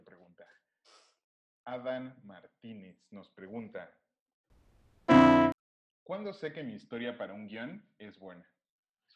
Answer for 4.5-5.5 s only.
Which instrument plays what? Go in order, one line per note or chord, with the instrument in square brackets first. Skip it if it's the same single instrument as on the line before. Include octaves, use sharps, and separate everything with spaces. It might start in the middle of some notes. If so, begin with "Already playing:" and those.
[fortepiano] F2 D3 C4 [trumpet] E4